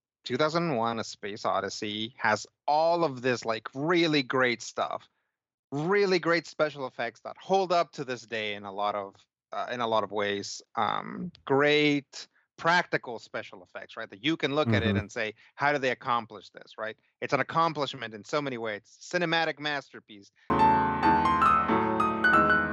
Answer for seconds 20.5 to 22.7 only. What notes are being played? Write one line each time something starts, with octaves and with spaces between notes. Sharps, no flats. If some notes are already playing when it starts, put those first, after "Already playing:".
Already playing: E2 C#3 F#3 A3 C6
A5
E2 D#3 G#3 A5
C6
E6
D#6
A2 F#3 A3
D#6
F#6
E2 D#3 G#3 E6
F#6